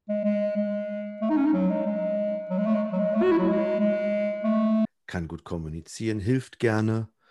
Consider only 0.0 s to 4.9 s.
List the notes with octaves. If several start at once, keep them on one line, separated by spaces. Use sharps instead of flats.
G#3
G#3
G#3
A3
D#4
C#4
D#4
F#3
G#3
G#3
F#3
G#3
A3
G#3
F#3
G#3
A3
F#4
E4
F#3
G#3
G#3
A3